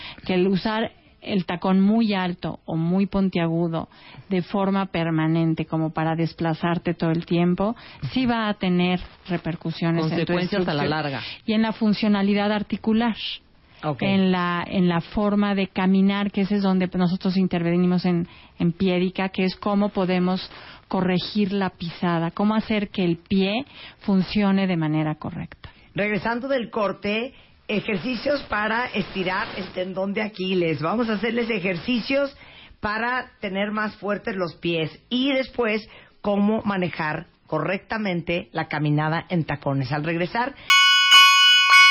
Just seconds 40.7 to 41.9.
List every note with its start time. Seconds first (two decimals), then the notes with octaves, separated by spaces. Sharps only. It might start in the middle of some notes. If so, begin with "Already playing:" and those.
Already playing: C#6 F#6 C#7 F#7
41.11 C#6 F#6 C#7 F#7
41.70 C#6 F#6 C#7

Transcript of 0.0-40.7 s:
que el usar el tacón muy alto o muy pontiagudo de forma permanente como para desplazarte todo el tiempo, sí va a tener repercusiones en tu Consecuencias a la larga. y en la funcionalidad articular En la en la forma de caminar que ese es donde nosotros intervenimos en en piédica que es cómo podemos corregir la pisada cómo hacer que el pie funcione de manera correcta Regresando del corte, ejercicios para estirar el tendón de Aquiles. Vamos a hacerles ejercicios para tener más fuertes los pies y después cómo manejar correctamente la caminada en tacones. Al regresar